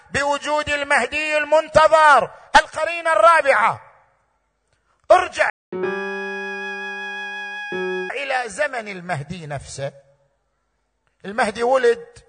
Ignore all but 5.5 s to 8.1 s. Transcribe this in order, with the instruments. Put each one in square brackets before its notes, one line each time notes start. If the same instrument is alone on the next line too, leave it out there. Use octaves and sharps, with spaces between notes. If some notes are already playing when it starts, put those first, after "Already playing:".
[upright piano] F#3
[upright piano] G3 [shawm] G#5
[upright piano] F#3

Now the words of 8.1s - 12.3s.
إلى زمن المهدي نفسه. المهدي ولد